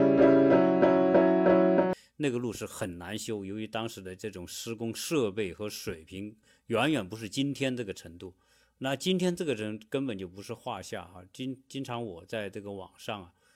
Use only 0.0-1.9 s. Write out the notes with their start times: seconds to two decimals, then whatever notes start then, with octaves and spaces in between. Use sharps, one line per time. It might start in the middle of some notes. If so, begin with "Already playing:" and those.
Already playing: C#3 G3 C#4 E4
0.18 C#3 G3 C#4 E4
0.50 F#3 C#4 E4
0.82 F#3 C#4 E4
1.14 F#3 C#4 E4
1.46 F#3 C#4 E4
1.78 F#3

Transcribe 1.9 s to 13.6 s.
那个路是很难修，由于当时的这种施工设备和水平远远不是今天这个程度。那今天这个人根本就不是话下哈。经经常我在这个网上啊，